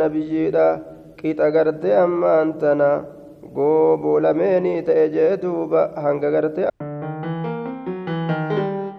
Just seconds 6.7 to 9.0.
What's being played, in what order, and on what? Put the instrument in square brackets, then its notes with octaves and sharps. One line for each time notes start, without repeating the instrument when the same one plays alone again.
[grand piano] D3
D#3
E3
A#3
C4
F#3
E3
D#3
G#3
G3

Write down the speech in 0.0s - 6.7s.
nabiyyiidha qixa gartee ammaan tana gooboo lameenii ta'e jee duuba hanga gartee